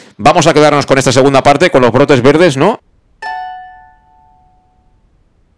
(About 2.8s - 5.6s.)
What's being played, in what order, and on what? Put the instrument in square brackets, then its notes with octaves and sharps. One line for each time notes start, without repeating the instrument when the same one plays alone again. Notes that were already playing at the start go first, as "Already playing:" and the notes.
[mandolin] F#5 A5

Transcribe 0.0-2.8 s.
Vamos a quedarnos con esta segunda parte, con los brotes verdes, ¿no?